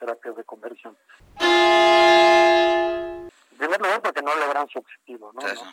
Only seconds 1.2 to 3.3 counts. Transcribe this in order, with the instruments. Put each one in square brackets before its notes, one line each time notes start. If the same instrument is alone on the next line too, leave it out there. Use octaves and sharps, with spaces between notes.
[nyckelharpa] F4 [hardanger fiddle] G#4 E5